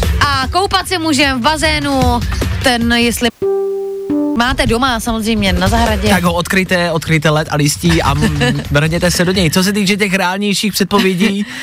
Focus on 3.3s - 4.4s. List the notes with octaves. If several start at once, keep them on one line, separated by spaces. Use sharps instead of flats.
G4
D4